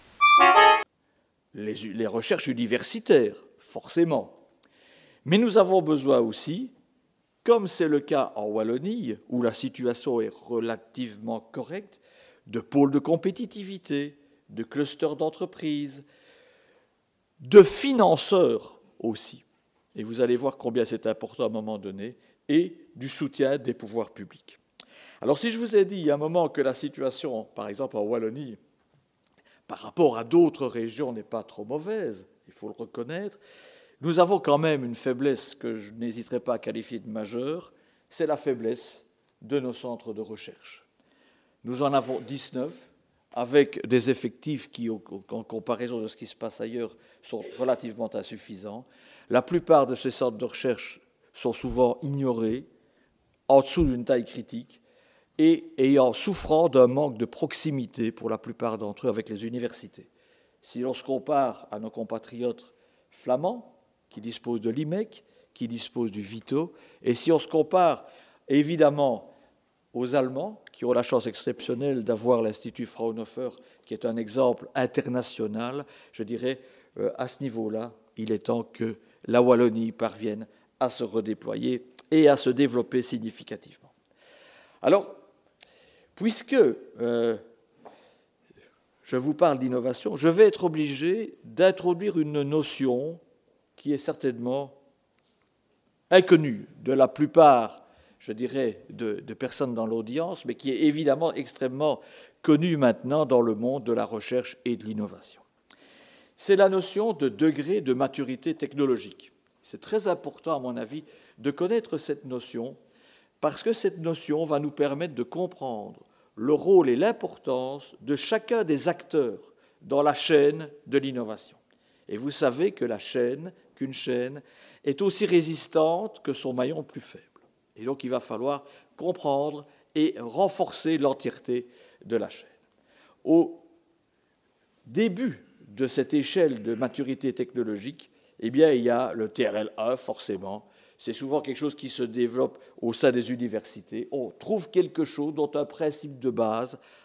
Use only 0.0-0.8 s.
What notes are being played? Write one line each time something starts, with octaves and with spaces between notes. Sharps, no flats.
D6
C#4 F4 F#4
G#4 A4 D#5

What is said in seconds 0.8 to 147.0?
les recherches universitaires, forcément. Mais nous avons besoin aussi comme c'est le cas en Wallonie, où la situation est relativement correcte, de pôles de compétitivité, de clusters d'entreprises, de financeurs aussi. Et vous allez voir combien c'est important à un moment donné, et du soutien des pouvoirs publics. Alors si je vous ai dit il y a un moment que la situation, par exemple en Wallonie, par rapport à d'autres régions n'est pas trop mauvaise, il faut le reconnaître, nous avons quand même une faiblesse que je n'hésiterai pas à qualifier de majeure, c'est la faiblesse de nos centres de recherche. Nous en avons 19, avec des effectifs qui, en comparaison de ce qui se passe ailleurs, sont relativement insuffisants. La plupart de ces centres de recherche sont souvent ignorés, en dessous d'une taille critique, et ayant souffrant d'un manque de proximité pour la plupart d'entre eux avec les universités. Si l'on se compare à nos compatriotes flamands, qui dispose de l'IMEC, qui dispose du VITO. Et si on se compare évidemment aux Allemands, qui ont la chance exceptionnelle d'avoir l'Institut Fraunhofer, qui est un exemple international, je dirais, euh, à ce niveau-là, il est temps que la Wallonie parvienne à se redéployer et à se développer significativement. Alors, puisque euh, je vous parle d'innovation, je vais être obligé d'introduire une notion qui est certainement inconnue de la plupart, je dirais, de, personnes dans l'audience, mais qui est évidemment extrêmement connue maintenant dans le monde de la recherche et de l'innovation. C'est la notion de degré de maturité technologique. C'est très important, à mon avis, de connaître cette notion, parce que cette notion va nous permettre de comprendre le rôle et l'importance de chacun des acteurs dans la chaîne de l'innovation. Et vous savez que la chaîne, qu'une chaîne, est aussi résistante que son maillon plus faible. Et donc il va falloir comprendre et renforcer l'entièreté de la chaîne. Au début de cette échelle de maturité technologique, eh bien, il y a le TRL1, forcément. C'est souvent quelque chose qui se développe au sein des universités. On trouve quelque chose dont un principe de base